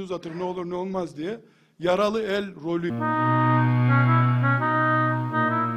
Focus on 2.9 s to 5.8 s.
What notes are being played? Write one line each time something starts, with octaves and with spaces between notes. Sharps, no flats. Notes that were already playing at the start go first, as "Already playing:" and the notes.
Already playing: A#2
D#4
B2
C#4
E4
C#4
B2 D#4
A#2 D#4
E4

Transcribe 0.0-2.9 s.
uzatır ne olur ne olmaz diye. Yaralı el rolü